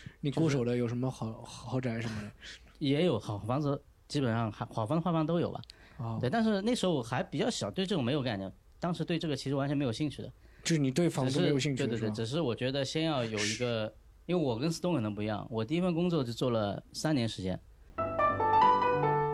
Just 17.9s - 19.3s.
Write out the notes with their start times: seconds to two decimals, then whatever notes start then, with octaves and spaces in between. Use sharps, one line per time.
17.98 G1 E5 E6
18.19 D5 D6
18.30 G1
18.40 A4 A5
18.53 A5
18.61 G2 B4 B5
18.81 B4 B5
18.92 D3
19.03 A4 A5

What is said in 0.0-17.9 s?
你过手的有什么好豪宅什么的？也有好房子，基本上好好房坏房都有吧。啊，对，但是那时候我还比较小，对这种没有概念，当时对这个其实完全没有兴趣的。就是你对房子没有兴趣对对对，只是我觉得先要有一个，因为我跟 Stone 可能不一样，我第一份工作就做了三年时间，